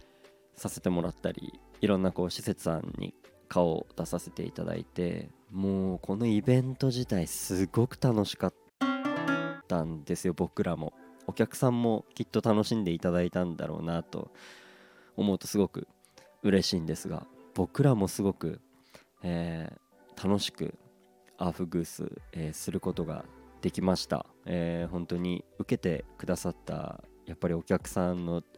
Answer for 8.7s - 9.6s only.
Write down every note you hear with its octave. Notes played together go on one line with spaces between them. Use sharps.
C4 C#4
D4
E3
C#4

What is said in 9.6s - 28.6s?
たんですよ僕らも。お客さんもきっと楽しんでいただいたんだろうなと思うとすごく嬉しいんですが僕らもすごく、えー、楽しくアーフグース、えー、することができました、えー、本当に受けてくださったやっぱりお客さんの